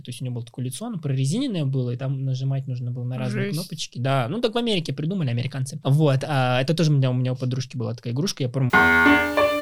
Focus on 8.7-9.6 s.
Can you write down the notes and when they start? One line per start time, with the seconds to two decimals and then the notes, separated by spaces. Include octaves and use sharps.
8.73 E2
9.05 D4
9.37 D5